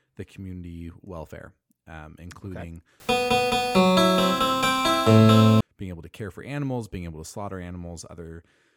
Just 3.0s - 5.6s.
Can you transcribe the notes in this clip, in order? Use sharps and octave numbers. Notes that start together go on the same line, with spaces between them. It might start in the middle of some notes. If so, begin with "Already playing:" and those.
B3
B3
B3
F#3
E4
C4
C4
C4 G5
E4
A2
C4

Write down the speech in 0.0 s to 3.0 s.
the community welfare, um, including